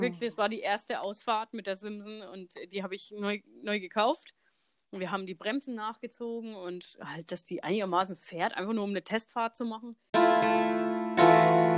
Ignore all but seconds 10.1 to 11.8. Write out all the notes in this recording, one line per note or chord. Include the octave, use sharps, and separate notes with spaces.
A3 E4 F4
A3
E3 A3 F4 F#4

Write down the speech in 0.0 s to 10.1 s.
wirklich, das war die erste Ausfahrt mit der Simpson und die habe ich neu, neu gekauft. Und wir haben die Bremsen nachgezogen und halt, dass die einigermaßen fährt, einfach nur um eine Testfahrt zu machen